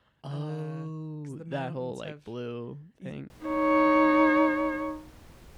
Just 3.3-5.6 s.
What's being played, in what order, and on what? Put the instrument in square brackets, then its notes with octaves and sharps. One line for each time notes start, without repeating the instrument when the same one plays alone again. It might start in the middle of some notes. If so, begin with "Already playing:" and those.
[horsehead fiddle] D#4 C#5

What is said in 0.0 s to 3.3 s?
Oh, the that whole like have- blue thing.